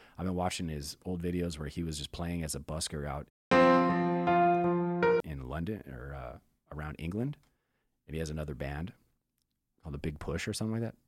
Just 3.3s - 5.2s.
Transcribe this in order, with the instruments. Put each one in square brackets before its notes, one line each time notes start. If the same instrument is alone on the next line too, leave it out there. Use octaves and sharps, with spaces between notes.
[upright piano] F3 C4
F3
F3 F4
F3
F3 A#4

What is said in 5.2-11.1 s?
in London or uh, around England, and he has another band called The Big Push or something like that.